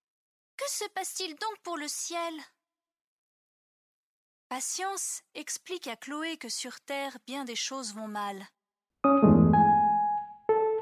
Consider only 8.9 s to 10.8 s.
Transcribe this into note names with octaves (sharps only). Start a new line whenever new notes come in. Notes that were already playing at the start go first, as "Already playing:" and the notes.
C#4 D#6
E2 G2 G#3 A3
G#5
A4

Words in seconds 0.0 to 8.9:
Que se passe-t-il donc pour le ciel? Patience explique à Chloé que sur Terre bien des choses vont mal,